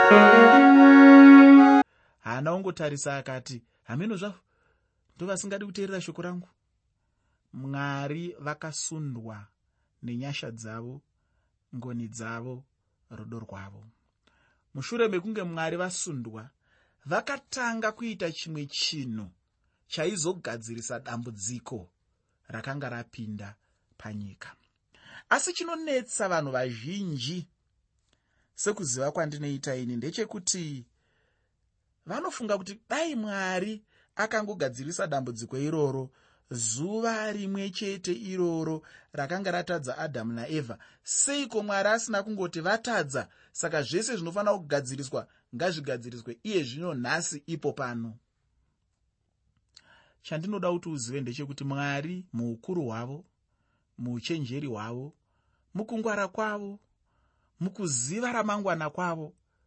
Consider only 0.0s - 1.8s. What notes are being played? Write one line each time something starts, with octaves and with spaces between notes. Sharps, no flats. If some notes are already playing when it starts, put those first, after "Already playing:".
Already playing: F#4 A#4 C#5 F#5
G#3
A#3
C#4
F#4 A#4 C#5 F#5
G#4 F#5